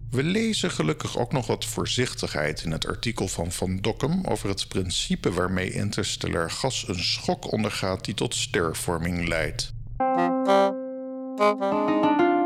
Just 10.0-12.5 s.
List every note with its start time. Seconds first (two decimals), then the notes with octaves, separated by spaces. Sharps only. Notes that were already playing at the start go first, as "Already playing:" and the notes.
Already playing: C4
10.17 F3
10.48 G3
11.40 G#3
11.61 G3
11.72 G#3 D4
11.88 D#4
12.03 D4
12.19 F4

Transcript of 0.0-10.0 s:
We lezen gelukkig ook nog wat voorzichtigheid in het artikel van Van Dokkum over het principe waarmee interstellair gas een schok ondergaat die tot stervorming leidt.